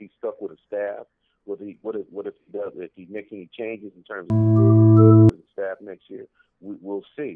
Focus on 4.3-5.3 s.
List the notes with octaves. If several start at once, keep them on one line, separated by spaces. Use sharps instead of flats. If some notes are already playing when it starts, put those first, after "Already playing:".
Already playing: A2 A3 E4
G4
A4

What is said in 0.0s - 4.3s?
He's stuck with a staff. What he what if what if he does if he makes any changes in terms